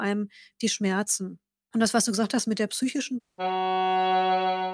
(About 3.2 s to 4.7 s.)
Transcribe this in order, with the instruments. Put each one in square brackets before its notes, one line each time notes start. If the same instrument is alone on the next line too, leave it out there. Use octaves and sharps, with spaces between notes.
[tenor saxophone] F#3